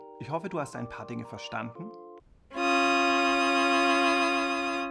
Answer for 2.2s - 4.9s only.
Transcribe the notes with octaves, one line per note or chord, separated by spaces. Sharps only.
C#4 F4 D#6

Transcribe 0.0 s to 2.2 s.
Ich hoffe, du hast ein paar Dinge verstanden.